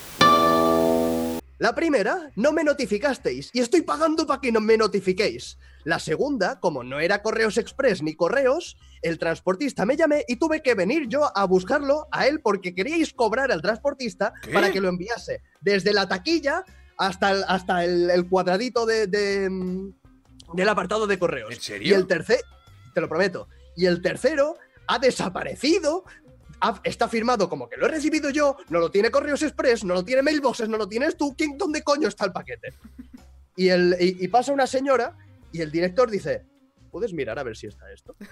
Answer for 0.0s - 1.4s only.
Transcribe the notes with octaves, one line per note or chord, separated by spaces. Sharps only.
E2 D5